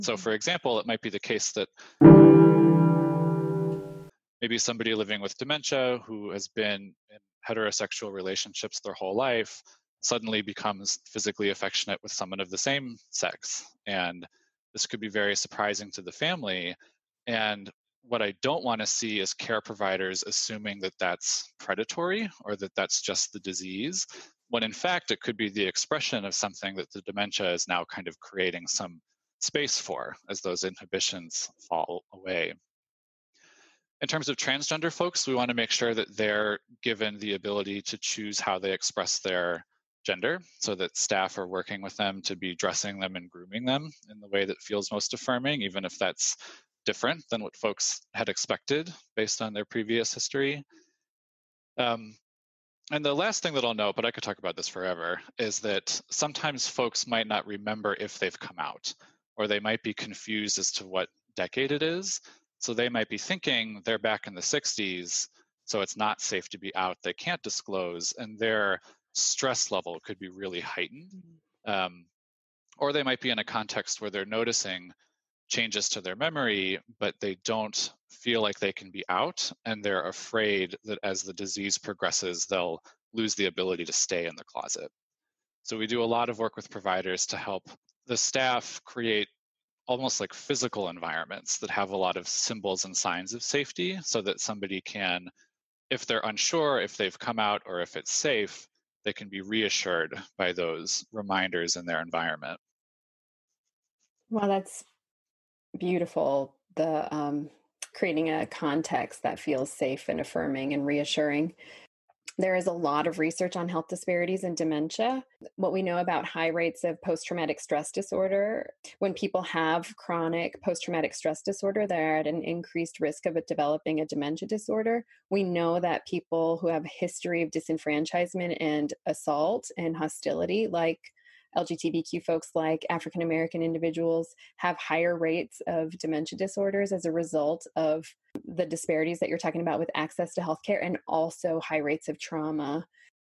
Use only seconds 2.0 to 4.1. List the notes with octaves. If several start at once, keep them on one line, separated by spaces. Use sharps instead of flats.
D3 E3 G3